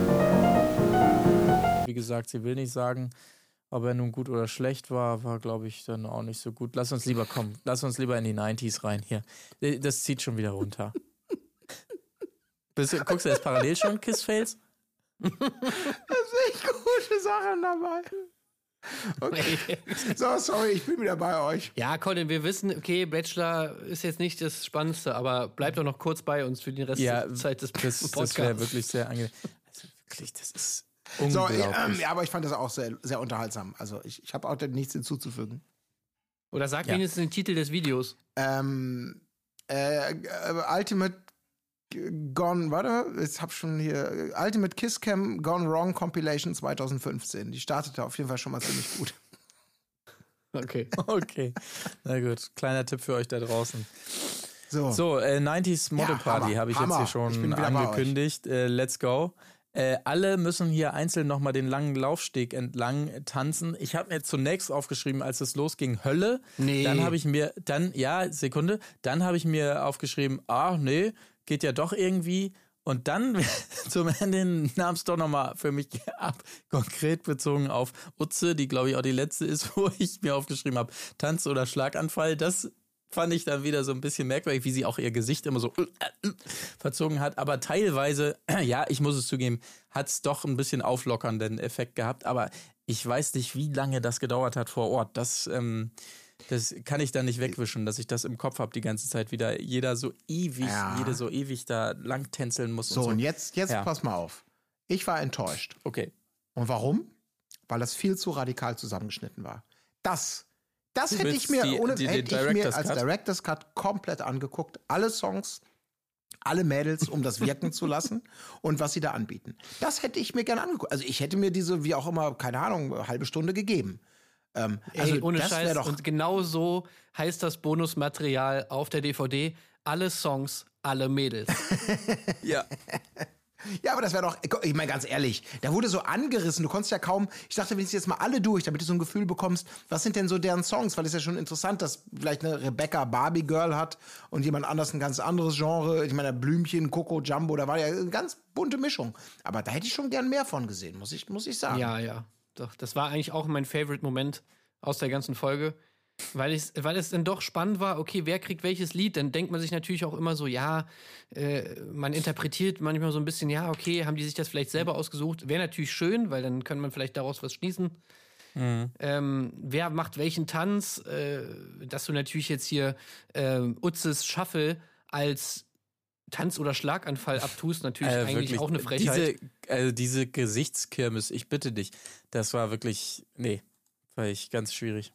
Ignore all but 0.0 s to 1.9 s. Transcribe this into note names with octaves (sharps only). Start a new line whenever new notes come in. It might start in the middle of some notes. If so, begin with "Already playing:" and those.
Already playing: F#2 F3 A#3
F#1 D5
D#5
F#2 F3 A#3 D#5
F5
B1 D#5
A#2 F3 G#3
F#5
B1 F5
A#2 F3 G#3
F1 F#5
F5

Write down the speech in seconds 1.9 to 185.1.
Wie gesagt, sie will nicht sagen, ob er nun gut oder schlecht war, war, glaube ich, dann auch nicht so gut. Lass uns lieber kommen. Lass uns lieber in die 90s rein hier. Das zieht schon wieder runter. Bist, du- guckst du jetzt parallel schon Kiss Fails? Echt gute Sachen dabei. Okay. So, sorry, ich bin wieder bei euch. Ja, Colin, wir wissen, okay, Bachelor ist jetzt nicht das Spannendste, aber bleib doch noch kurz bei uns für die Restzeit des das, das Podcasts. wäre wirklich sehr angenehm. Also wirklich, das ist So, unglaublich. ähm, ja, aber ich fand das auch sehr, sehr unterhaltsam. Also ich, ich habe auch da nichts hinzuzufügen. Oder sag Ja. wenigstens den Titel des Videos. Ähm, äh, äh, Ultimate Gone, warte, ich hab schon hier, Ultimate Kiss Cam Gone Wrong Compilation 2015. Die startete auf jeden Fall schon mal ziemlich gut. Okay. Okay, na gut. Kleiner Tipp für euch da draußen. So, So, äh, 90s Model Ja, Party habe ich jetzt Hammer. hier Ich schon angekündigt. Äh, let's go. Äh, alle müssen hier einzeln nochmal den langen Laufsteg entlang tanzen. Ich habe mir zunächst aufgeschrieben, als es losging, Hölle. Nee. Dann habe ich mir, dann, ja, Sekunde, dann habe ich mir aufgeschrieben, ah, nee, geht ja doch irgendwie. Und dann zum Ende nahm es doch nochmal für mich ab, konkret bezogen auf Utze, die glaube ich auch die letzte ist, wo ich mir aufgeschrieben habe, Tanz oder Schlaganfall. Das fand ich dann wieder so ein bisschen merkwürdig, wie sie auch ihr Gesicht immer so verzogen hat. Aber teilweise, ja, ich muss es zugeben, hat es doch ein bisschen auflockernden Effekt gehabt. Aber ich weiß nicht, wie lange das gedauert hat vor Ort. Das, ähm, das kann ich dann nicht wegwischen, dass ich das im Kopf habe die ganze Zeit wieder. Jeder so ewig, Ja. jede so ewig da lang tänzeln muss. so und so. und jetzt, jetzt Ja. pass mal auf. Ich war enttäuscht. Okay. Und warum? Weil das viel zu radikal zusammengeschnitten war. Das, das hätte ich mir, die- ohne, die- hätte ich mir als Cut? Director's Cut komplett angeguckt. Alle Songs, alle Mädels, um das wirken zu lassen und was sie da anbieten. Das hätte ich mir gerne angeguckt. Also ich hätte mir diese, wie auch immer, keine Ahnung, halbe Stunde gegeben. Ähm, also Ey, ohne das Scheiß. doch Und genau so heißt das Bonusmaterial auf der DVD. Alle Songs, alle Mädels. Ja. Ja, aber das wäre doch, ich meine ganz ehrlich, da wurde so angerissen, du konntest ja kaum, ich dachte wenigstens jetzt mal alle durch, damit du so ein Gefühl bekommst, was sind denn so deren Songs, weil es ist ja schon interessant, dass vielleicht eine Rebecca Barbie Girl hat und jemand anders ein ganz anderes Genre, ich meine Blümchen, Coco, Jumbo, da war ja eine ganz bunte Mischung, aber da hätte ich schon gern mehr von gesehen, muss ich, muss ich sagen. Ja, ja. Doch, das war eigentlich auch mein Favorite-Moment aus der ganzen Folge. Weil es, weil es dann doch spannend war, okay, wer kriegt welches Lied? Dann denkt man sich natürlich auch immer so, ja, äh, man interpretiert manchmal so ein bisschen, ja, okay, haben die sich das vielleicht selber ausgesucht? Wäre natürlich schön, weil dann kann man vielleicht daraus was schließen. Ähm, wer macht welchen Tanz? Äh, dass du natürlich jetzt hier äh, Utzes Shuffle als Tanz- oder Schlaganfall abtust, natürlich Äh, eigentlich auch eine Frechheit. Diese, also diese Gesichtskirmes, ich bitte dich, das war wirklich, nee, war ich ganz schwierig.